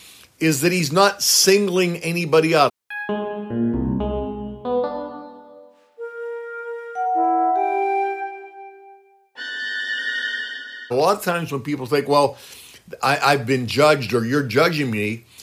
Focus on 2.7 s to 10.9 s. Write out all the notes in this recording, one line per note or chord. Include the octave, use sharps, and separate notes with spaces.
G#5
G#3
A#2
C2
G#3
B3
D4
A#4
F#5
E4
G4 G5
F#6 G6 A6 A#6